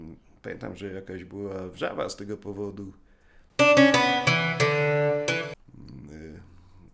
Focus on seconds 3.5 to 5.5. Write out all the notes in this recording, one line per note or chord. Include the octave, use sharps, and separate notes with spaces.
D4
C#4
B3
E3
D3
E3